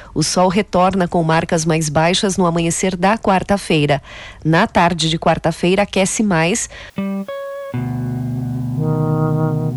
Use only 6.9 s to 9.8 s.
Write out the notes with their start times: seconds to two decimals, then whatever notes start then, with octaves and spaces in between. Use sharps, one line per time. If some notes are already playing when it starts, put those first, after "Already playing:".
6.98 G3
7.28 C#5
7.74 D2 B2
8.75 D#3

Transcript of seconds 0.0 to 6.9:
O sol retorna com marcas mais baixas no amanhecer da quarta-feira. Na tarde de quarta-feira, aquece mais,